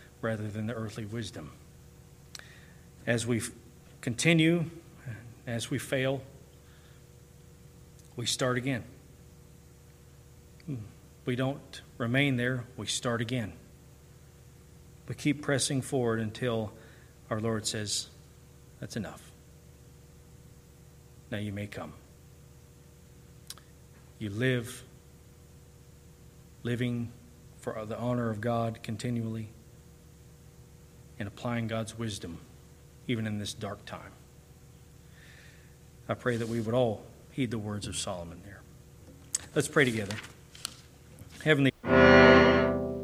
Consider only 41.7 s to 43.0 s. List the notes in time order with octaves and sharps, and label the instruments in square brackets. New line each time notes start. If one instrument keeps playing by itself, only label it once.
[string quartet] E2 C3 G3 C4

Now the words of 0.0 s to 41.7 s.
rather than the earthly wisdom. As we continue, as we fail, we start again. We don't remain there, we start again. We keep pressing forward until our Lord says, That's enough. Now you may come. You live, living for the honor of God continually, and applying God's wisdom even in this dark time. I pray that we would all heed the words of Solomon there. Let's pray together. Heavenly